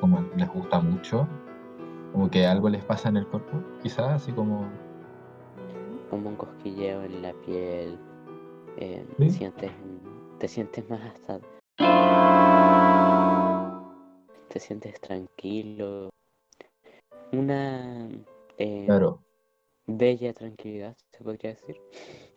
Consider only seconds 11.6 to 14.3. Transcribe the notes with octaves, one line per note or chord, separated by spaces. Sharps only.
F#2 D#3 A3 D4 E4 F4 C5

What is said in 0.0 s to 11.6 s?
como les gusta mucho, como que algo les pasa en el cuerpo, quizás así como Como un cosquilleo en la piel. eh, Sí. sientes, te sientes más hasta,